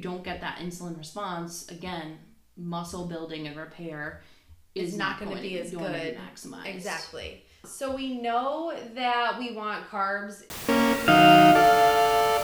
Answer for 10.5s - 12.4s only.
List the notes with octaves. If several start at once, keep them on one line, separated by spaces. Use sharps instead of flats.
A#3 C#4
D#3 F#3 D#4 F5
A4 D5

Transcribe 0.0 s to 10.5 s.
don't get that insulin response again muscle building and repair is not gonna be as good. maximized Exactly. So we know that we want carbs